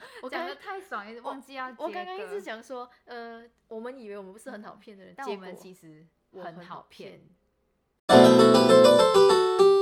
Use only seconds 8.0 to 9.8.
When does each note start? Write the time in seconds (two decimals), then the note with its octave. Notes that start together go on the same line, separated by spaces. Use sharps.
8.09 B2 A3 C4 E4 D5 F#5
8.24 E5 G5
8.39 F#4 A4
8.54 G4 B4
8.69 A4 C5
8.84 B4 D5
8.99 A4 C5
9.14 G4 B4
9.29 F#4 A4
9.59 G4